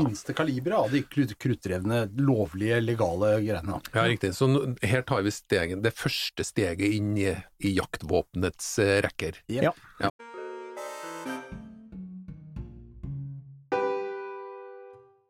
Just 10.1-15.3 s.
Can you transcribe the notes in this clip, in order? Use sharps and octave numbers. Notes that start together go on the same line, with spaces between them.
A#3
F#4 A4
D#4 A4 C5 D5
E3
C3 C4 A4 D#5 F5 A5 G6 D7
A3
F#3
D#3
A#1
C#3
G4 B4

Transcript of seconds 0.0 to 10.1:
minste kaliberet av de kruttrevne, kruttdrevne, lovlige, legale greiene. Ja, riktig. Så her tar vi stegen, det første steget inn i, i jaktvåpenets eh, rekker. Ja, Ja.